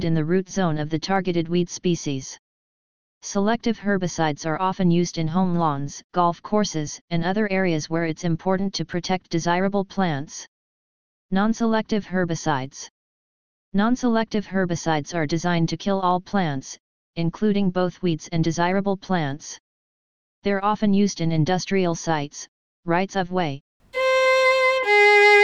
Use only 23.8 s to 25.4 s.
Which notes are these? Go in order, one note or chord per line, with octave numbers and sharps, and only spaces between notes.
C5
G#4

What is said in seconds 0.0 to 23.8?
in the root zone of the targeted weed species. Selective herbicides are often used in home lawns, golf courses, and other areas where it's important to protect desirable plants. Non-selective herbicides Non-selective herbicides are designed to kill all plants, including both weeds and desirable plants. They're often used in industrial sites, rights of way,